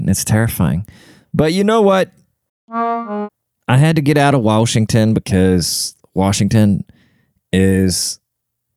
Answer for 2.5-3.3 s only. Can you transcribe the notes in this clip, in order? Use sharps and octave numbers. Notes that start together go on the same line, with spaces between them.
A#3
G#3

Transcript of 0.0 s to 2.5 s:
And it's terrifying. But you know what?